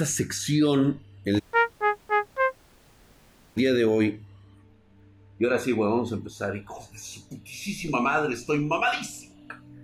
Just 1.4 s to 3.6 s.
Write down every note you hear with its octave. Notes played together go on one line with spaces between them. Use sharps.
A#4
G#4
G#4
C5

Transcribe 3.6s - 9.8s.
día de hoy y ahora sí, güey, vamos a empezar. Hijo de su putísima madre, estoy mamadísimo.